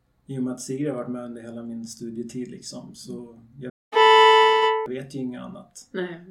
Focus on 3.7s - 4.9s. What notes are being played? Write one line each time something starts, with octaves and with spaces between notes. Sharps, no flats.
A4 B5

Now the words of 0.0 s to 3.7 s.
i och med att Sigrid har varit med under hela min studietid liksom, så jag